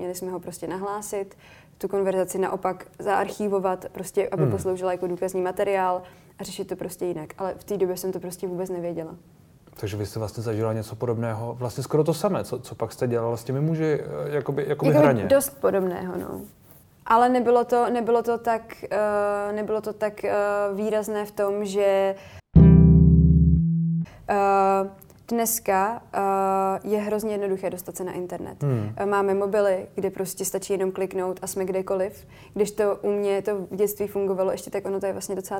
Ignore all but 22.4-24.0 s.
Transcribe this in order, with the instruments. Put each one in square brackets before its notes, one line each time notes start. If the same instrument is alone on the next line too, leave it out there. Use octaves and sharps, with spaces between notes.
[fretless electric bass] D2 C3 G3 [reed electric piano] E3